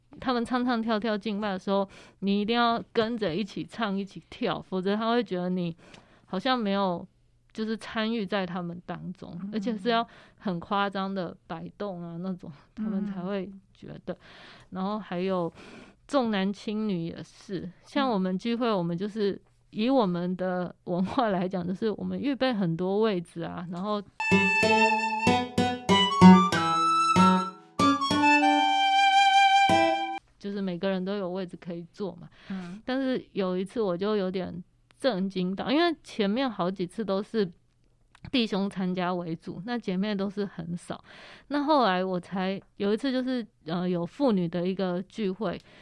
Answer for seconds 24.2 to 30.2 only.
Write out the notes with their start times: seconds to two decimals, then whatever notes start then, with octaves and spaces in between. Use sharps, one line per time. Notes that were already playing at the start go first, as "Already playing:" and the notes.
Already playing: A5
24.31 G3
24.63 A3
25.27 B3
25.58 B3
25.89 G3 B5
26.10 C#6
26.21 F#3
26.32 D6
26.52 E3 G6
26.57 E6
27.16 F#3
27.79 C#4 D6
28.00 C#6
28.11 D4
28.21 A5
28.42 G5
29.69 E4